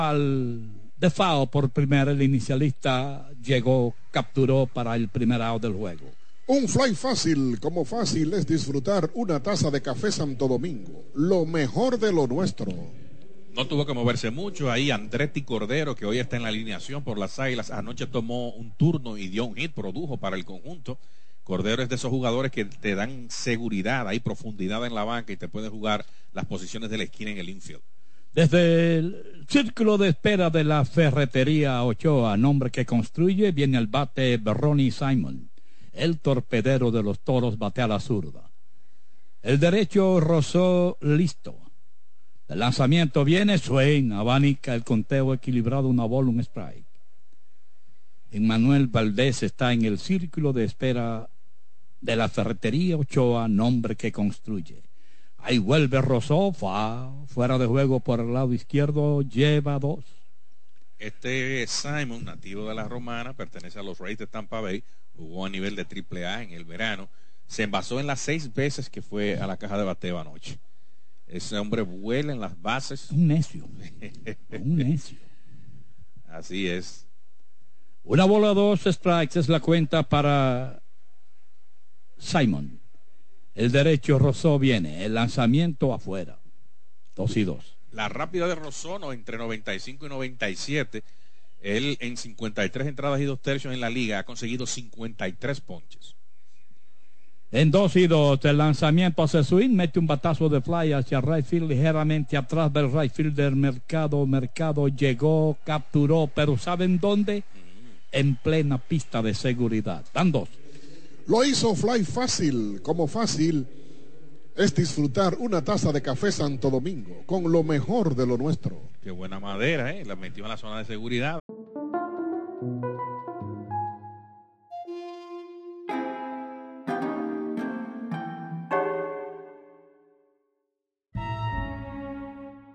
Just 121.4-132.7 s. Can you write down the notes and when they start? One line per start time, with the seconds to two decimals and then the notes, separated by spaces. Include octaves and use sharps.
121.49 A3
121.76 D4
121.94 F4
122.18 E4
122.32 F#4
122.62 B2
122.83 B4
122.99 B5
123.28 F4
123.41 G#2
123.71 G#5
124.71 F5
124.86 F4
125.89 C4 E4 G#4
126.87 E2 B3 G4 F5 G5
127.02 A#3 C#4 D#4 G4
127.57 A3 A#3 C4
128.11 E3 G5
128.71 D4 D#4 G4 G#4 C#5 F#5
131.15 A2 E5 A#5
131.52 G#3 C4 C#4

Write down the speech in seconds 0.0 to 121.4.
al de FAO por primera. El inicialista llegó, capturó para el primer out del juego. Un fly fácil, como fácil es disfrutar una taza de café Santo Domingo, lo mejor de lo nuestro. No tuvo que moverse mucho ahí Andretti Cordero, que hoy está en la alineación por las Águilas. Anoche tomó un turno y dio un hit, produjo para el conjunto. Cordero es de esos jugadores que te dan seguridad, hay profundidad en la banca y te puede jugar las posiciones de la esquina en el infield. Desde el círculo de espera de la ferretería Ochoa, nombre que construye, viene el bate Ronnie Simon. El torpedero de los toros batea a la zurda. El derecho rozó listo. El lanzamiento viene, swing, abanica el conteo equilibrado, una bola, un strike. Emmanuel Valdés está en el círculo de espera de la ferretería Ochoa, nombre que construye. Ahí vuelve Rosó, fuera de juego por el lado izquierdo, lleva dos. Este Simon, nativo de la Romana, pertenece a los Rays de Tampa Bay, jugó a nivel de triple A en el verano, se envasó en las seis veces que fue a la caja de bateo anoche. Ese hombre vuela en las bases. Un necio. Un necio. Así es. Una bola, dos strikes es la cuenta para Simon. El derecho Rosó viene. El lanzamiento afuera. Dos y dos. La rápida de Rosono entre 95 y 97 él en 53 entradas y dos tercios en la liga ha conseguido 53 ponches. En dos y dos, el lanzamiento hace swing, mete un batazo de fly hacia right field, ligeramente atrás del right fielder Mercado. Mercado llegó, capturó, pero ¿saben dónde? En plena pista de seguridad. Dan dos. Lo hizo fly fácil, como fácil es disfrutar una taza de café Santo Domingo con lo mejor de lo nuestro. Qué buena madera, ¿eh? La metió en la zona de seguridad